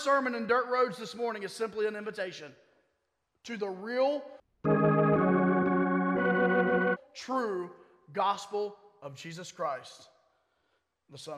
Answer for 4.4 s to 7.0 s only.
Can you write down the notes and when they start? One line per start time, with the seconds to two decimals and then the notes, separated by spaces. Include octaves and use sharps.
4.64 D#3 G#3 C#4 G#4
5.16 F#3 C#4 F#4
5.66 F#3 C#4 F#4
6.17 F#3 B3 F#4 B4
6.68 F#3 B3 F#4 B4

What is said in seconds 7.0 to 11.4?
true gospel of Jesus Christ, the Son